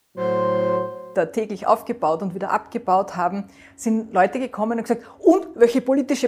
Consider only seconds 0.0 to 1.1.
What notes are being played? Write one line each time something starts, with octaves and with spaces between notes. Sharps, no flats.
A2 F#3 C5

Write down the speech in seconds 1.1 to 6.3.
da täglich aufgebaut und wieder abgebaut haben, sind Leute gekommen und gesagt, und welche politische